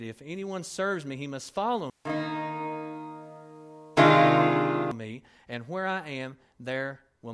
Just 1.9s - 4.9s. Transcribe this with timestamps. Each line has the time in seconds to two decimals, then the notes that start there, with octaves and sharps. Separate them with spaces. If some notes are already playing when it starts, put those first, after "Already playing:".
2.05 D#3 A#3 D#4
3.97 C3 D#3 G#3 D4 F4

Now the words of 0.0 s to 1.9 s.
If anyone serves me, he must follow